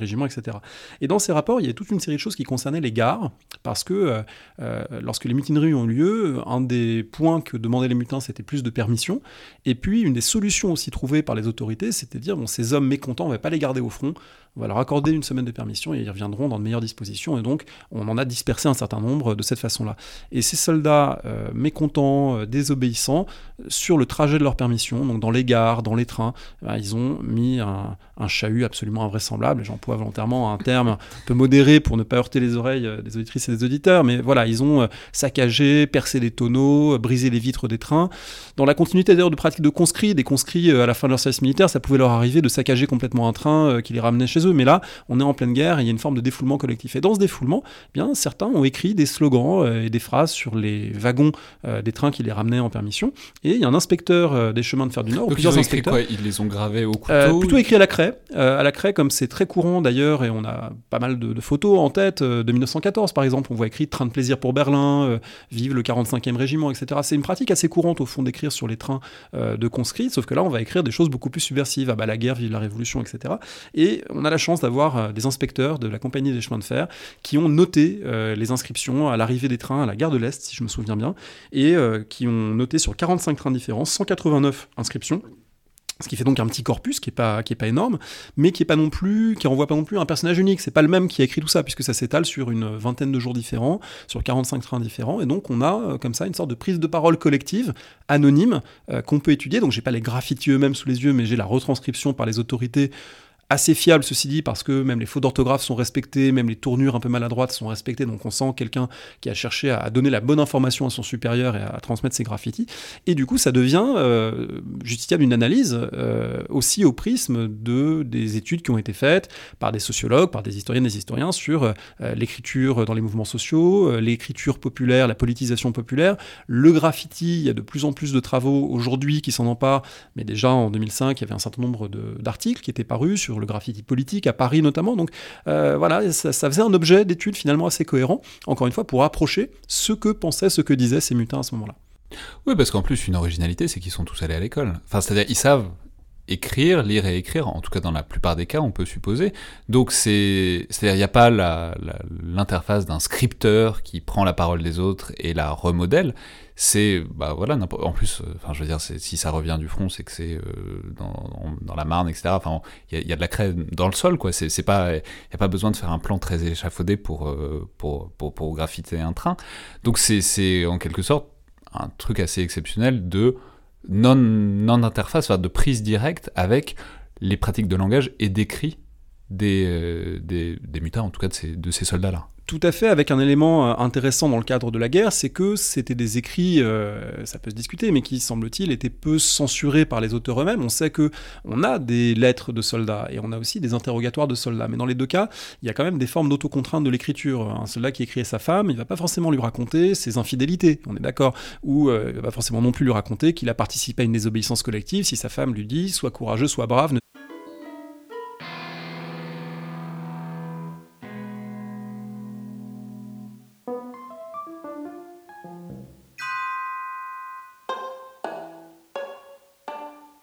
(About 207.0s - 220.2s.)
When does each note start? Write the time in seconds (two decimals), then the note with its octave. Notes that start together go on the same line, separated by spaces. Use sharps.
207.14 C#4 D4 C#5
207.30 E4 G#4 B4 C6
207.47 D4
207.62 D#4 E4 E5
208.09 A4 A#4 B5
208.41 E2 F4
211.03 B2 G#3 B3
213.68 B3
213.94 C6
214.10 E5
214.34 D6
214.47 E4
214.64 D4
214.85 F4
215.29 G#5
215.44 F3
215.70 C2
216.18 C6 D#6 F#6 G6 B6 D#7
217.69 C5
218.24 E3
218.96 C#5
219.68 D4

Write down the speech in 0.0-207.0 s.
régiment, etc. Et dans ces rapports, il y a toute une série de choses qui concernaient les gares parce que lorsque les mutineries ont lieu, un des points que demandaient les mutins, c'était plus de et puis, une des solutions aussi trouvées par les autorités, c'était de dire, bon, ces hommes mécontents, on ne va pas les garder au front, on va leur accorder une semaine de permission et ils reviendront dans de meilleures dispositions. Et donc, on en a dispersé un certain nombre de cette façon-là. Et ces soldats euh, mécontents, euh, désobéissants, sur le trajet de leur permission, donc dans les gares, dans les trains, eh ben, ils ont mis un, chahut absolument invraisemblable. J'emploie volontairement un terme un peu modéré pour ne pas heurter les oreilles euh, des auditrices et des auditeurs. Mais voilà, ils ont saccagé, percé les tonneaux, brisé les vitres des trains. Continuité d'ailleurs de pratiques de conscrits. Des conscrits à la fin de leur service militaire, ça pouvait leur arriver de saccager complètement un train qui les ramenait chez eux. Mais là, on est en pleine guerre et il y a une forme de défoulement collectif. Et dans ce défoulement, eh bien certains ont écrit des slogans et des phrases sur les wagons des trains qui les ramenaient en permission. Et il y a un inspecteur des chemins de fer du Nord, Donc plusieurs ils, inspecteurs. quoi? Ils les ont gravés au couteau plutôt écrit à la craie. à la craie, comme c'est très courant d'ailleurs, et on a pas mal de, de photos en tête de 1914 par exemple. On voit écrit train de plaisir pour Berlin, vive le 45e régiment, etc. C'est une pratique assez courante au fond d'écrire sur les trains euh, de conscrits, sauf que là on va écrire des choses beaucoup plus subversives, ah bah la guerre, vive la révolution, etc. Et on a la chance d'avoir euh, des inspecteurs de la compagnie des chemins de fer qui ont noté euh, les inscriptions à l'arrivée des trains à la gare de l'Est, si je me souviens bien, et qui ont noté sur 45 trains différents 189 inscriptions ce qui fait donc un petit corpus qui est pas qui est pas énorme, mais qui est pas non plus qui renvoie pas non plus un personnage unique. C'est pas le même qui a écrit tout ça puisque ça s'étale sur une vingtaine de jours différents, sur 45 trains différents, et donc on a euh, comme ça une sorte de prise de parole collective anonyme euh, qu'on peut étudier. Donc j'ai pas les graffitis eux-mêmes sous les yeux, mais j'ai la retranscription par les autorités assez fiable ceci dit parce que même les fautes d'orthographe sont respectées, même les tournures un peu maladroites sont respectées, donc on sent quelqu'un qui a cherché à donner la bonne information à son supérieur et à transmettre ses graffitis. Et du coup, ça devient euh, justifiable d'une analyse euh, aussi au prisme de des études qui ont été faites par des sociologues, par des historiennes des historiens sur euh, l'écriture dans les mouvements sociaux, l'écriture populaire, la politisation populaire, le graffiti. Il y a de plus en plus de travaux aujourd'hui qui s'en emparent, mais déjà en 2005, il y avait un certain nombre d'articles qui étaient parus sur le graffiti politique, à Paris notamment. Donc euh, voilà, ça, faisait un objet d'étude finalement assez cohérent, encore une fois, pour approcher ce que pensaient, ce que disaient ces mutins à ce moment-là. Oui, parce qu'en plus, une originalité, c'est qu'ils sont tous allés à l'école. Enfin, c'est-à-dire, ils savent écrire, lire et écrire, en tout cas dans la plupart des cas, on peut supposer. Donc c'est, c'est-à-dire il n'y a pas l'interface d'un scripteur qui prend la parole des autres et la remodèle. C'est, bah voilà, en plus, euh, enfin je veux dire, si ça revient du front, c'est que c'est euh, dans, la Marne, etc. Enfin, il y, a de la craie dans le sol, quoi. C'est, c'est pas, il n'y a pas besoin de faire un plan très échafaudé pour, euh, pour, pour, pour graffiter un train. Donc c'est, c'est en quelque sorte un truc assez exceptionnel de non, non interface, de prise directe avec les pratiques de langage et d'écrit des, euh, des, des en tout cas de ces, de ces soldats-là. Tout à fait, avec un élément euh, intéressant dans le cadre de la guerre, c'est que c'était des écrits, euh, ça peut se discuter, mais qui, semble-t-il, étaient peu censurés par les auteurs eux-mêmes. On sait que on a des lettres de soldats et on a aussi des interrogatoires de soldats, mais dans les deux cas, il y a quand même des formes d'autocontrainte de l'écriture. Un soldat qui écrit à sa femme, il va pas forcément lui raconter ses infidélités, on est d'accord, ou euh, il va pas forcément non plus lui raconter qu'il a participé à une désobéissance collective si sa femme lui dit sois courageux, sois brave, ne